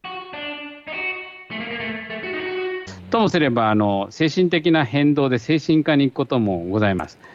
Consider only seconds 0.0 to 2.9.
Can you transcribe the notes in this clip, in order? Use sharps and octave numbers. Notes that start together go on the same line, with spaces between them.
F#4
D4
D#4
F#4
A3
A#3
A#3
A3
A3
F#4
D#4
F#4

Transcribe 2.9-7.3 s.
ともすればあの、精神的な変動で精神科に行くこともございます。